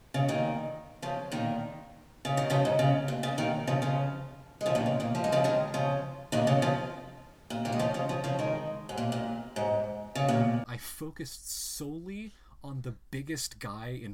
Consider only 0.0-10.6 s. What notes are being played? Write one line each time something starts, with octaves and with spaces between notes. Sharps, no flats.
C#3
A#2 D#3
C#3 F3
A#2 D#3
C#3
D#3
C#3 F3
G#2
C#3
A#2
C#3
A#2 D#3
C#3 F3
C#3 F3
G#3
C#3 F3
A#2 D#3
C#3
A#2 D#3
F3
G#3
C#3 F3
D#3 G#3
C#3 F3
A#2 D#3
C#3
C#3 F3
A#2
A#2 D#3
G#3
C#3 F3
C#3 F3
C#3 F3
C#3 F3
D#3 G#3
G#2
A#2
A#2
G#2
C#3
A#2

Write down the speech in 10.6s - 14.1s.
I focused solely on the biggest guy in